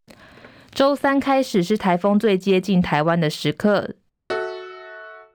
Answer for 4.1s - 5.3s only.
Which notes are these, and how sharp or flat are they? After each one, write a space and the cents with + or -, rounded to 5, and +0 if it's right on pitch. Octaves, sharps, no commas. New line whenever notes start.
F#4 +0 A4 +0 E5 -35